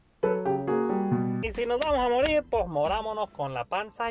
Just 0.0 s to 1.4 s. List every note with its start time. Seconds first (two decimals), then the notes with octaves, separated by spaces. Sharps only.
0.23 F#3 A4 B4
0.45 C#3 G4
0.67 A#3 F#4 G#4
0.89 G3
1.11 B2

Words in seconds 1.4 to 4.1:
y si nos vamos a morir, pues morámonos con la panza